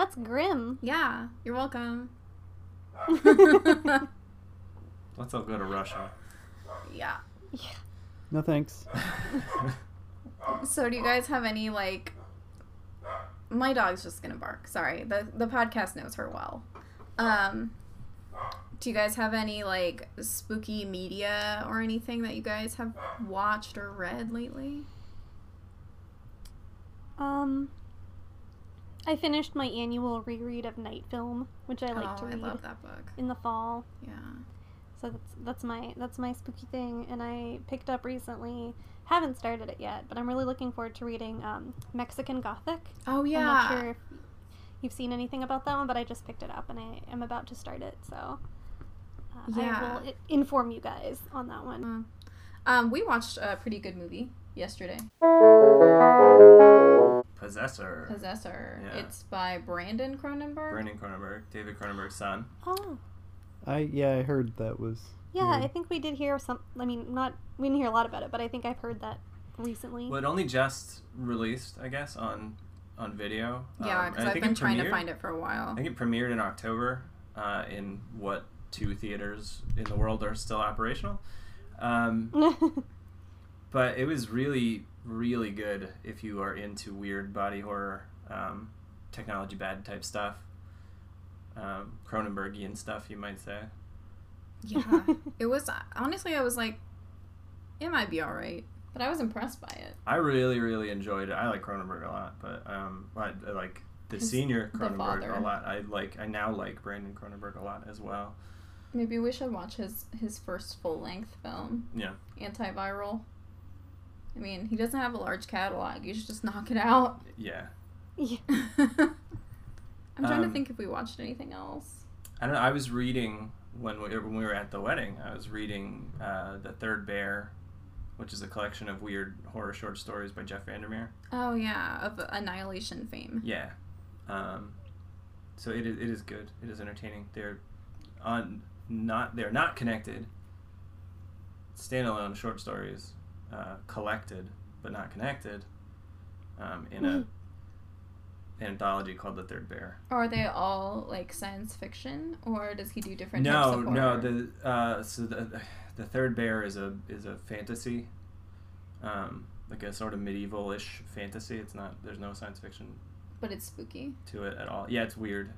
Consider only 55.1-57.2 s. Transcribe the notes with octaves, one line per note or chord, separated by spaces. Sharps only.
E4
A3
C#3
E3
B3
G#2
G#3
C#4
C#2
B2